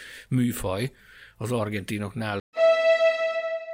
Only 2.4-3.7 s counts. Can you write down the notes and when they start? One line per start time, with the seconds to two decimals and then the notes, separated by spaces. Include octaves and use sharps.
2.57 E5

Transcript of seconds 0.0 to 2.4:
műfaj az argentinoknál.